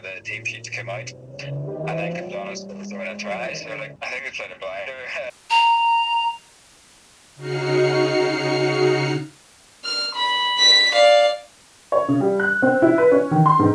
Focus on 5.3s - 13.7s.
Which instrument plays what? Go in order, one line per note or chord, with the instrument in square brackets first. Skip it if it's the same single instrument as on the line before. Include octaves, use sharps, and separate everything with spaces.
[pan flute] A#5
[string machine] C#3 D#4 F#4 F6 C7 C#7
[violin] F6
B5
B6
D5 F5
[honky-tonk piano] C#5
C#3
G3
F#6
C4
E4
B4
C#4
D#3
C6
G#2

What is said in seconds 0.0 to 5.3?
the team sheets came out. And then comes on and scores the winning try. So like, I think they played a